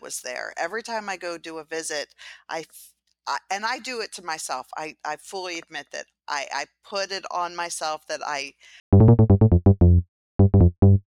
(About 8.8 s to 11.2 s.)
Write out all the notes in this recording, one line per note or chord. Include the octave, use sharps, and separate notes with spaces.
G2
A2
A#2
A2
G2
A2
F2
G2
F2
G2
G2
F2
G2